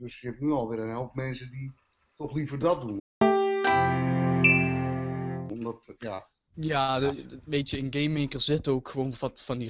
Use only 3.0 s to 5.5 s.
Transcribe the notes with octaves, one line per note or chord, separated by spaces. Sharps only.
A3 G4
F2 C3 F3 E4 G5
D7 E7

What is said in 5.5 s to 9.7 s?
Omdat, eh, ja, Ja, de- de- weet je, in GameMaker zitten ook gewoon van die